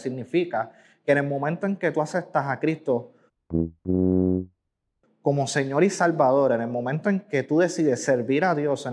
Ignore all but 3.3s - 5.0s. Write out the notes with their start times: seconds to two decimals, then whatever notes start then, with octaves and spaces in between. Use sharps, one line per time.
3.52 E2
3.86 F#2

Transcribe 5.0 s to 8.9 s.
como Señor y Salvador, en el momento en que tú decides servir a Dios, en